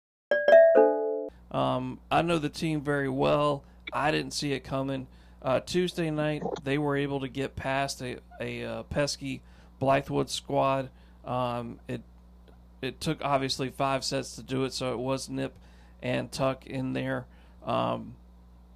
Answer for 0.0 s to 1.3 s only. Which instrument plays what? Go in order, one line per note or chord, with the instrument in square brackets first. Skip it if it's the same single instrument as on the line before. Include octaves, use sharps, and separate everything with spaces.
[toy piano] D5
D5
E5
D4 A4 C5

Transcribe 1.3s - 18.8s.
Um, I know the team very well. I didn't see it coming. Uh, Tuesday night, they were able to get past a, a, uh, pesky Blythewood squad. Um, it it took obviously five sets to do it, so it was nip and tuck in there. Um,